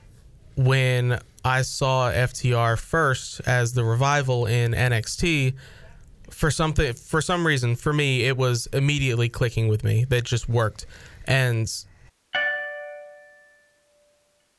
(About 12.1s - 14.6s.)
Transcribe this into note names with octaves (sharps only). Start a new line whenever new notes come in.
D5 F#5